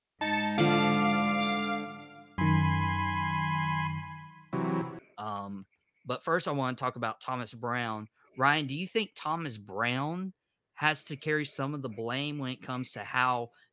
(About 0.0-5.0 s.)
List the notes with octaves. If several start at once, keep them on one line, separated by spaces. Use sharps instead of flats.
G#2 D#4 A5 A6 C#7
D3 F3 F5 D6
F#2 D#3 G#5 B5 C6
C3 E3 F#3